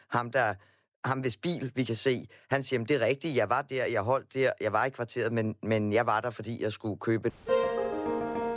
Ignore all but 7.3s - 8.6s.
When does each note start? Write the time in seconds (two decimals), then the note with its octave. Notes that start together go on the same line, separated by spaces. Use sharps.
7.48 A#3 A#4 C5
7.63 A#3
7.77 G#4
7.92 D#4
8.06 A#3
8.21 A#3
8.35 A#3